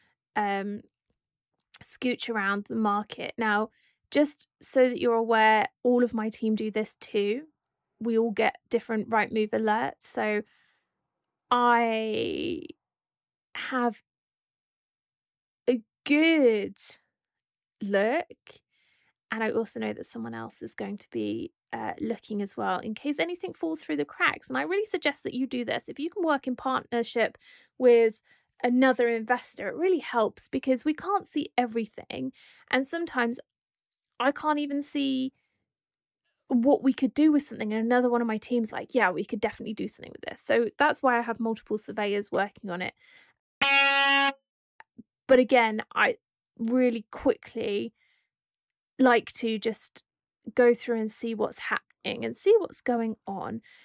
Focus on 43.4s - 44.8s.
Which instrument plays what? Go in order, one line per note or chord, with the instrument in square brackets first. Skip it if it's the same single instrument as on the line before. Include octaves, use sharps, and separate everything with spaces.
[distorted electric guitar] C#4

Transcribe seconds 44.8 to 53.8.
But again, I really quickly like to just go through and see what's happening and see what's going on.